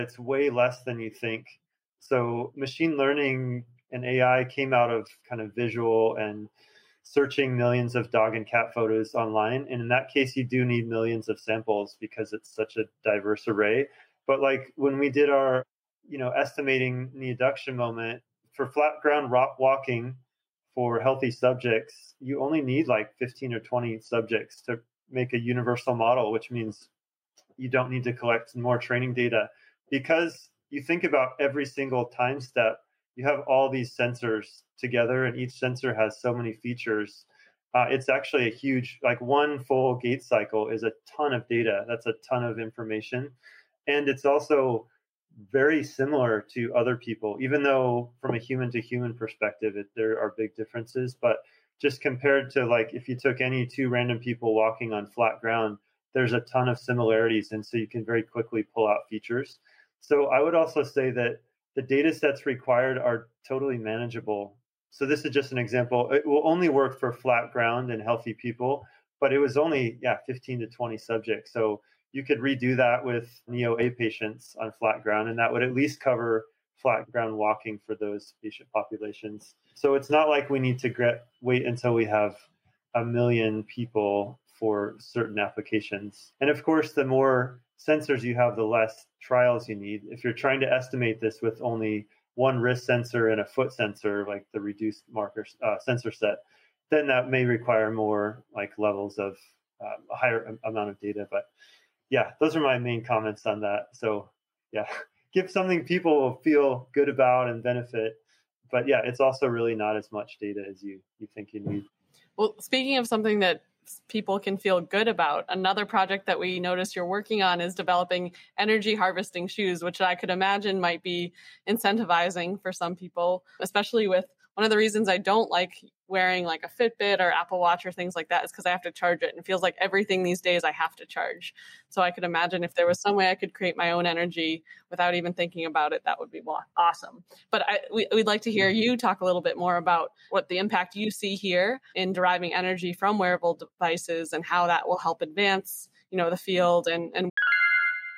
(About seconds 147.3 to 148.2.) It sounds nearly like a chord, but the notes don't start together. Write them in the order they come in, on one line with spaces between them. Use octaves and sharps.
G#6 F#6 F6 C7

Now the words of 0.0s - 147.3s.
it's way less than you think. So machine learning and AI came out of kind of visual and searching millions of dog and cat photos online. And in that case, you do need millions of samples because it's such a diverse array. But like when we did our, you know, estimating the adduction moment for flat ground rock walking for healthy subjects, you only need like 15 or 20 subjects to make a universal model, which means you don't need to collect more training data. Because you think about every single time step you have all these sensors together and each sensor has so many features. Uh, it's actually a huge like one full gait cycle is a ton of data. That's a ton of information. And it's also very similar to other people even though from a human to human perspective it, there are big differences. But just compared to like if you took any two random people walking on flat ground there's a ton of similarities and so you can very quickly pull out features. So i would also say that the data sets required are totally manageable. So this is just an example. It will only work for flat ground and healthy people but it was only yeah 15 to 20 subjects. So you could redo that with knee OA patients on flat ground and that would at least cover flat ground walking for those patient populations so it's not like we need to get, wait until we have a million people for certain applications. And of course, the more sensors you have, the less trials you need. If you're trying to estimate this with only one wrist sensor and a foot sensor, like the reduced marker uh, sensor set, then that may require more like levels of uh, a higher amount of data. But yeah, those are my main comments on that. So yeah, give something people will feel good about and benefit. But yeah, it's also really not as much data as you you think you need. Well, speaking of something that people can feel good about, another project that we noticed you're working on is developing energy harvesting shoes, which I could imagine might be incentivizing for some people, especially with one of the reasons I don't like wearing like a Fitbit or Apple Watch or things like that is because I have to charge it and it feels like everything these days I have to charge. So I could imagine if there was some way I could create my own energy without even thinking about it, that would be awesome. But I, we, we'd like to hear you talk a little bit more about what the impact you see here in deriving energy from wearable devices and how that will help advance, you know, the field and, and